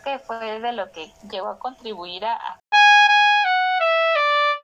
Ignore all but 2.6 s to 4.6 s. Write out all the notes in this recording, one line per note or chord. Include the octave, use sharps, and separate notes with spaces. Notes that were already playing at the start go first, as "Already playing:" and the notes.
G#5
G#5
F#5
E5
D5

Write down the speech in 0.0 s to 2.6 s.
que fue de lo que llegó a contribuir a,